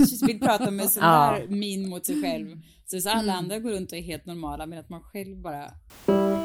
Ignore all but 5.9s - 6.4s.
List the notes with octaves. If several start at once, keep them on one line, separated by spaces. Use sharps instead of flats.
G3 E4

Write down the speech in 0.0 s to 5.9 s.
vill prata med sån där min mot sig själv. Så, så alla mm. andra går runt och är helt normala, men att man själv bara